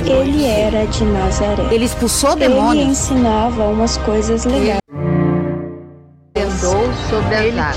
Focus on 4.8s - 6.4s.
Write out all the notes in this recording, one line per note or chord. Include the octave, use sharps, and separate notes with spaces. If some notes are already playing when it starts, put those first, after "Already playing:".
F2 D3 F3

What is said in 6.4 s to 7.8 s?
Ele andou sobre as Ele águas.